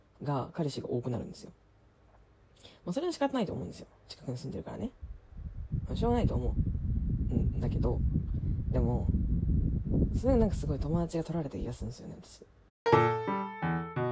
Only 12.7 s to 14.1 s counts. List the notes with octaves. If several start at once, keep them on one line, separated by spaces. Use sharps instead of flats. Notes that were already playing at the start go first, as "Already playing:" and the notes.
A#4
A#2 A4
G3
E2
B2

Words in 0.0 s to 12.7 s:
が彼氏が多くなるんですよ。まあ、それは仕方ないと思うんですよ。近くに住んでるからね。まあしょうがないと思うんだけど、でも、それなんかすごい友達が取られた気がするんですよね、私。